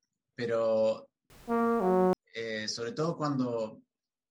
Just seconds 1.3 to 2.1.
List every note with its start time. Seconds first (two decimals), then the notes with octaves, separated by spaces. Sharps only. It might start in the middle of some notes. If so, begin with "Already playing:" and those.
1.49 A#3
1.81 F#3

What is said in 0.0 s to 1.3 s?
pero